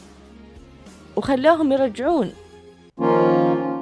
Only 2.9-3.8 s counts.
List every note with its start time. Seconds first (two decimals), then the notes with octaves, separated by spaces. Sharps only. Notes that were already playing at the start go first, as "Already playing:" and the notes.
3.00 D#3 F3 A#3 C#4 F4